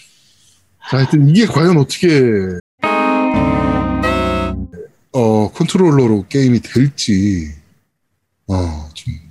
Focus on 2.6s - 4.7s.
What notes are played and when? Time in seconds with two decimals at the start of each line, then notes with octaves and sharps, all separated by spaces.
2.84 G#3 A3 C4 D#4
3.34 C2 F#2 D3 A3
4.02 F#3 C5 E5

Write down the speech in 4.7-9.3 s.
어, 컨트롤러로 게임이 될지 어, 좀